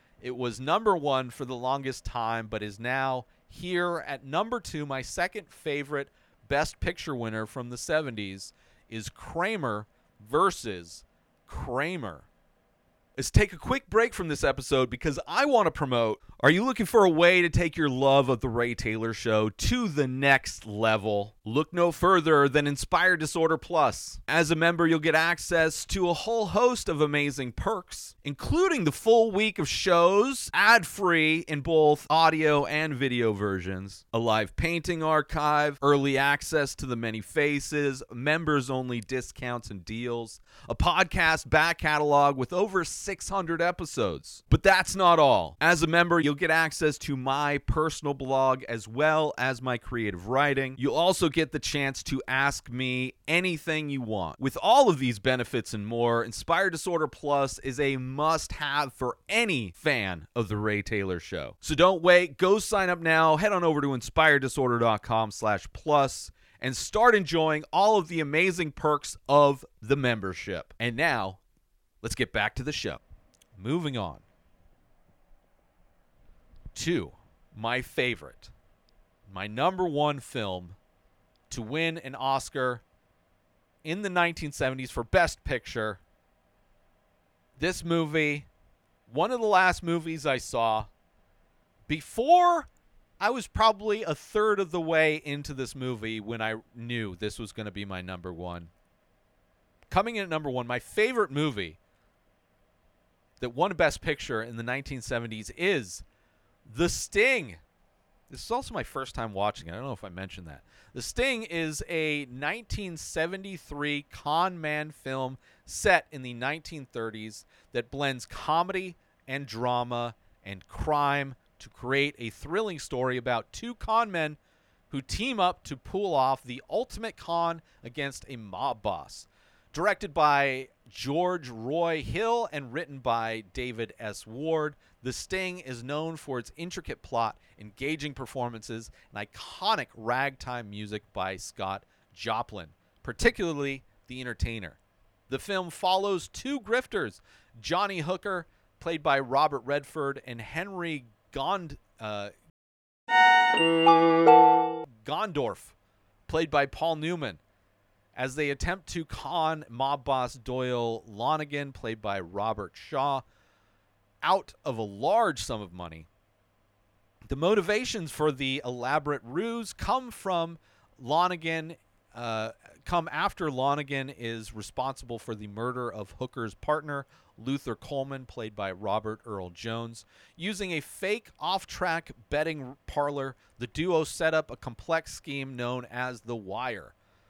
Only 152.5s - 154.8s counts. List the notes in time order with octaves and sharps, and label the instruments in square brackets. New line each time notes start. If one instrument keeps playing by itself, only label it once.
[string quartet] F#5 A#5
[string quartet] E3 [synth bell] F7
[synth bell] G#5 D6
A#4 F#5 A5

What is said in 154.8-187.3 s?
Gondorf, played by Paul Newman, as they attempt to con mob boss Doyle Lonnegan, played by Robert Shaw, out of a large sum of money. The motivations for the elaborate ruse come from Lonnegan, uh, come after Lonnegan is responsible for the murder of Hooker's partner, Luther Coleman, played by Robert Earl Jones. Using a fake off track betting parlor, the duo set up a complex scheme known as The Wire,